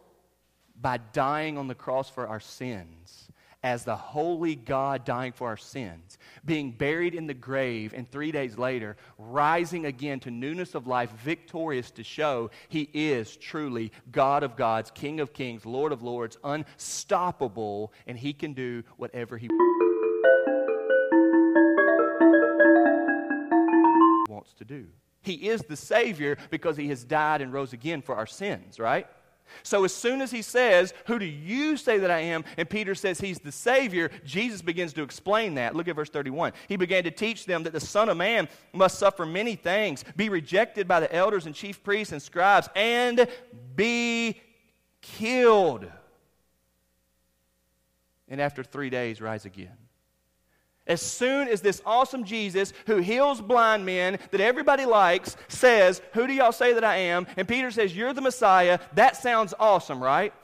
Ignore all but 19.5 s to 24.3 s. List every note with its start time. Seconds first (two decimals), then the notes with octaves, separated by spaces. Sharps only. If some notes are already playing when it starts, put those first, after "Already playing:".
Already playing: E4
19.60 F4
19.81 A4
20.03 A4
20.24 C5 E5
20.47 D4
20.68 A4
20.90 C5
21.12 E4
21.33 E4
21.55 E4 D5
21.77 G4 D5
21.88 E5
21.99 A#4
22.20 E4 E5
22.33 D5
22.42 A#4
22.60 E4 D5
22.76 F5
22.86 D4 E5
23.08 D4
23.30 D4
23.51 E4 F5
23.68 E4 A5
23.84 A#5
23.95 E4
24.01 C6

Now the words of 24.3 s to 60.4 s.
wants to do. He is the Savior because He has died and rose again for our sins, right? So as soon as he says, Who do you say that I am? and Peter says he's the Savior, Jesus begins to explain that. Look at verse 31. He began to teach them that the Son of Man must suffer many things, be rejected by the elders and chief priests and scribes, and be killed. And after three days, rise again. As soon as this awesome Jesus who heals blind men that everybody likes says, Who do y'all say that I am? And Peter says, You're the Messiah. That sounds awesome, right?